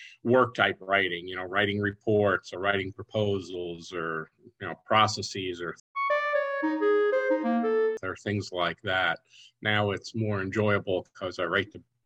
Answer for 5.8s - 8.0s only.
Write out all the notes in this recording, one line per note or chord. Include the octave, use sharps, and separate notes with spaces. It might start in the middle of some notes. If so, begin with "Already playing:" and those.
C#6
D5
C#5
D#4
G#4
C5
D#4
A#3
A4